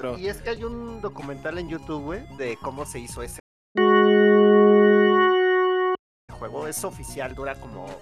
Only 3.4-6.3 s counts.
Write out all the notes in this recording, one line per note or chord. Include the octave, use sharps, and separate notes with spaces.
G#3 F#4